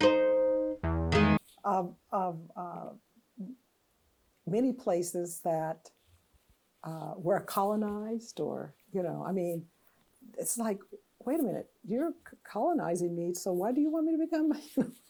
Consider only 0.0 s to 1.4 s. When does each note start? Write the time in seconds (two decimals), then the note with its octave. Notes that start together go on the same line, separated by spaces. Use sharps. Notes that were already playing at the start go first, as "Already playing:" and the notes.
0.01 D#4 C5
0.84 E2
1.12 D#3 G#3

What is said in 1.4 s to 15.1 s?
of, of uh, many places that uh, were colonized or, you know, I mean, it's like, wait a minute, you're colonizing me, so why do you want me to become,